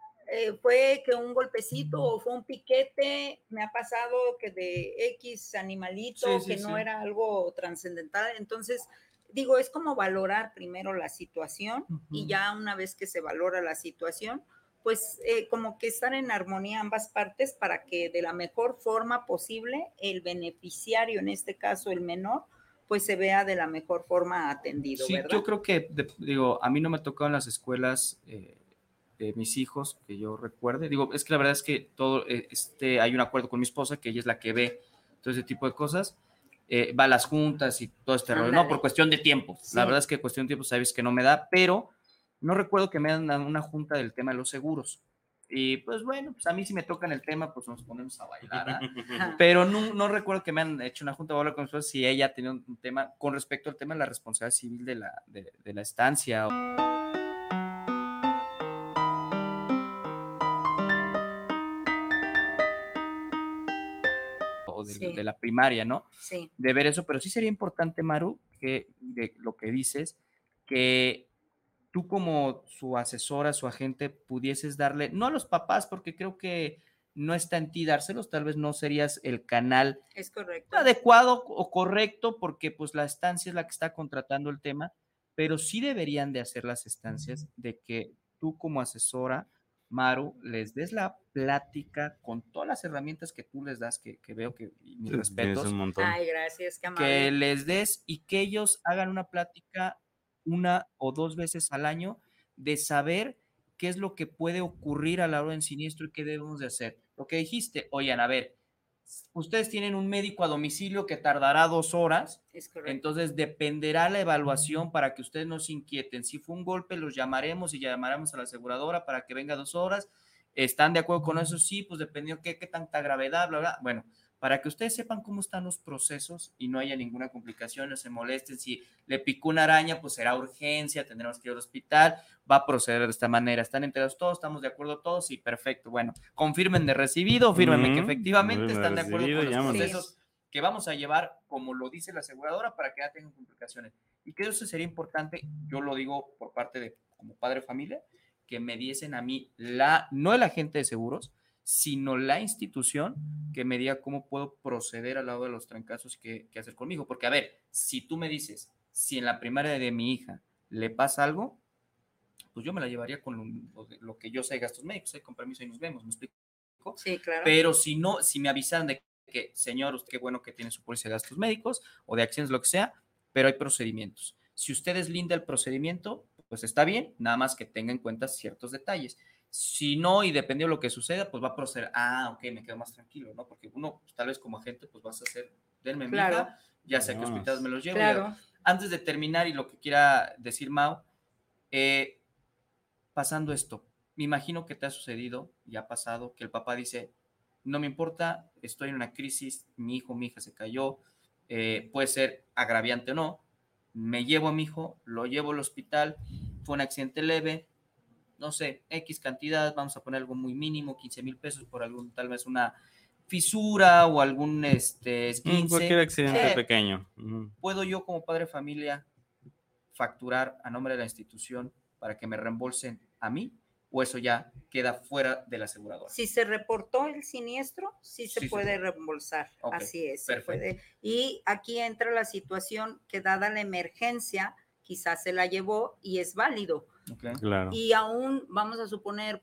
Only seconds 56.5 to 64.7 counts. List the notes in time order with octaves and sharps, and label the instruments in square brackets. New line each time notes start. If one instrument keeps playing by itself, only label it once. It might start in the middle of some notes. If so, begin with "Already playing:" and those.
Already playing: [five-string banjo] B3 [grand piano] F#5
[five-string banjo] D#4 [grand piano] A5
[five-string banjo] F#4
F#3
B3
[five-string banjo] C4 [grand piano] A5
[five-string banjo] D#3
[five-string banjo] D#3 [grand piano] B5
[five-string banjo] G3
C4
D#3
[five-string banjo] D#3 [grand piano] B5
[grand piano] C6
[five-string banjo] G3
[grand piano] A6
[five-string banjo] D#5
D#4
[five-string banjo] D#4 [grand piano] B6
[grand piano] A6
[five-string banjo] G4
[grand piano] A6
[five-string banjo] D#5 [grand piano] B6
[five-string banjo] D#4
D#4
G4
[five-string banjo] C5 [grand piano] A6
[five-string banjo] D#5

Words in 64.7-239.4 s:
o de, Sí. de la primaria, ¿no? Sí, De ver eso, pero sí sería importante, Maru, que de lo que dices, que tú como su asesora, su agente, pudieses darle, no a los papás, porque creo que no está en ti dárselos, tal vez no serías el canal es correcto. adecuado o correcto porque pues la estancia es la que está contratando el tema, pero sí deberían de hacer las estancias de que tú como asesora, Maru, les des la plática con todas las herramientas que tú les das, que, que veo que y mis respetos, un montón. Ay, gracias, qué que les des y que ellos hagan una plática una o dos veces al año de saber qué es lo que puede ocurrir a la hora del siniestro y qué debemos de hacer. Lo que dijiste, oigan, a ver, ustedes tienen un médico a domicilio que tardará dos horas, Es entonces dependerá la evaluación para que ustedes no se inquieten. Si fue un golpe, los llamaremos y llamaremos a la aseguradora para que venga dos horas. ¿Están de acuerdo con eso? Sí, pues dependiendo qué, qué tanta gravedad, bla, bla. Bueno, para que ustedes sepan cómo están los procesos y no haya ninguna complicación, no se molesten. Si le picó una araña, pues será urgencia, tendremos que ir al hospital, va a proceder de esta manera. ¿Están enterados todos? ¿Estamos de acuerdo todos? Sí, perfecto. Bueno, confirmen de recibido, fírmenme que efectivamente están de acuerdo con los llámanos. procesos que vamos a llevar como lo dice la aseguradora para que no tengan complicaciones. Y que eso sería importante, yo lo digo por parte de como padre de familia, que me diesen a mí la, no el agente de seguros, sino la institución que me diga cómo puedo proceder al lado de los trancazos que, que hacer conmigo. Porque, a ver, si tú me dices, si en la primaria de mi hija le pasa algo, pues yo me la llevaría con lo, lo que yo sé de gastos médicos, ¿eh? con permiso y nos vemos, ¿me explico? Sí, claro. Pero si no, si me avisan de que, señor, usted qué bueno que tiene su póliza de gastos médicos o de acciones, lo que sea, pero hay procedimientos. Si usted es linda el procedimiento, pues está bien, nada más que tenga en cuenta ciertos detalles. Si no, y dependiendo de lo que suceda, pues va a proceder, ah, ok, me quedo más tranquilo, ¿no? Porque uno, pues, tal vez como agente, pues vas a hacer, denme mi Claro. hija, ya sé que hospitales me los llevo. claro. Antes de terminar y lo que quiera decir Mau, eh, pasando esto, me imagino que te ha sucedido y ha pasado que el papá dice, no me importa, estoy en una crisis, mi hijo, mi hija se cayó, eh, puede ser agraviante o no, me llevo a mi hijo, lo llevo al hospital, fue un accidente leve, no sé, X cantidad, vamos a poner algo muy mínimo, 15 mil pesos por algún, tal vez una fisura o algún este, Mm, esguince. Cualquier accidente Eh, pequeño. ¿Puedo yo como padre de familia facturar a nombre de la institución para que me reembolsen a mí? ¿O eso ya queda fuera de la aseguradora? Si se reportó el siniestro, sí se Sí puede reembolsar. Así es. se perfecto. puede. Y aquí entra la situación que dada la emergencia, quizás se la llevó y es válido. Claro. Y aún, vamos a suponer,